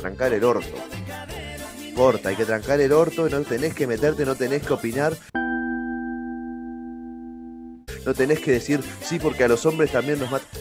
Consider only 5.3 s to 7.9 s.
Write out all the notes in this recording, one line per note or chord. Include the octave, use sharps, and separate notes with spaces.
A1 B3 E4 G5 G6